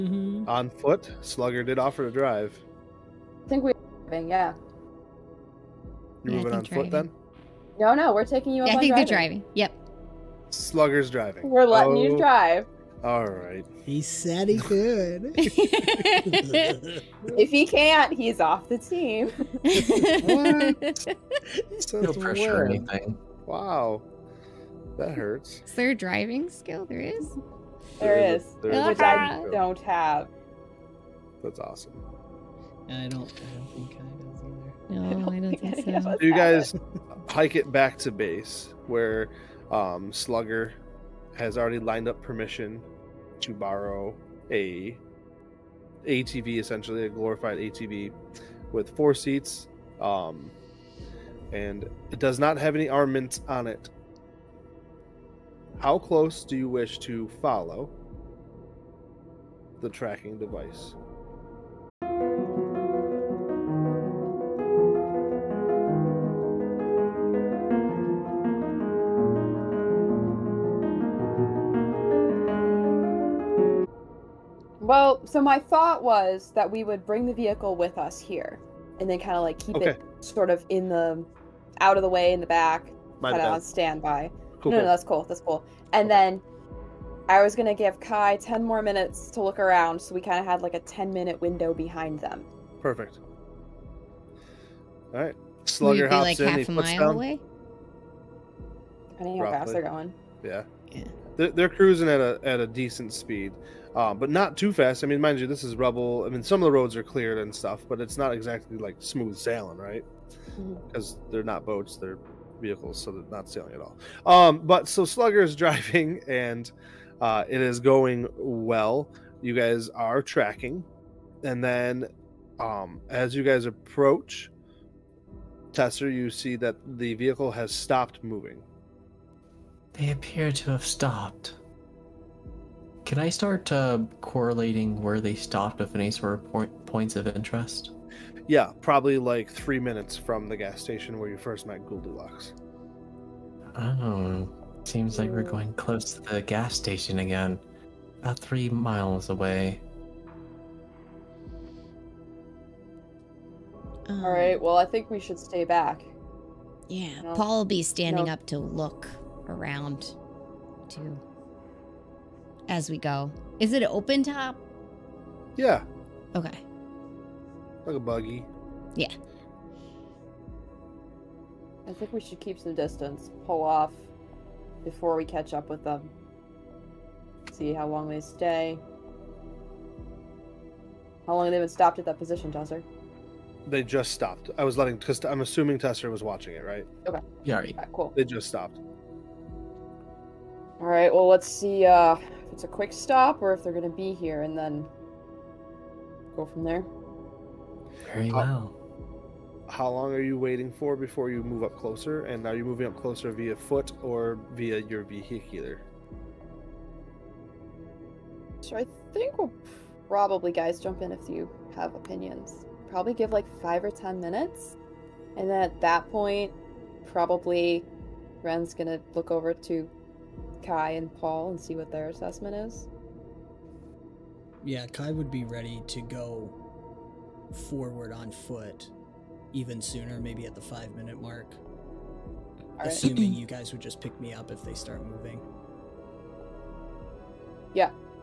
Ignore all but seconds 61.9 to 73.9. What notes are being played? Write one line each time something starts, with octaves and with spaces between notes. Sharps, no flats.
F4
B3
F#3
F#3
F4
B3
B3
F#3
D#4
D#3
B3
F#3
F4
B3
G#4
F3
F4
B3
B3
G#3
F4
D#3
B3
G#3
D#4
B3
G#4
G#3
D#4
B3
F4
A#3
F3
F3
F4
A#3
D#4
G#3
G#4
A#2
D#4
G#3
G#3
F3
A#2
A#2
G#3
F3
D#4
A#3
B2
B2
D#4
A#3
G#4
D4
G#3
G#3
G#4
D4
F4
D4
G#4
F#3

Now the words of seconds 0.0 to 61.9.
Mhm. On foot. Slugger did offer to drive. I think we're driving, yeah. You Yeah, moving think on foot then? No, no, we're taking you up Yeah, I on think driving. they're driving. Yep. Slugger's driving. We're letting Oh, you drive. All right. He said he could. If he can't, he's off the team. Since No pressure or anything. Wow. That hurts. is there a driving skill? There is. There There is, There is which Ah. I don't have. That's awesome. I don't. I don't think I does either. No, I don't think any of so. us So you guys hike it back to base where um, Slugger has already lined up permission to borrow a ATV, essentially a glorified ATV with four seats, um, and it does not have any armaments on it. How close do you wish to follow the tracking device?